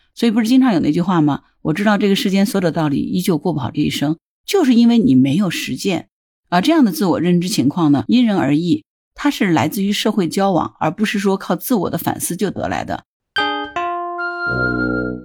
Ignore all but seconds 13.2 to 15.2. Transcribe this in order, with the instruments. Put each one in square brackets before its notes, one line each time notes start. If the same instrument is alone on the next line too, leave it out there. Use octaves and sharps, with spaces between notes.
[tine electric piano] D4 G#4 G6
F4
[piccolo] F6
[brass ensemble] B1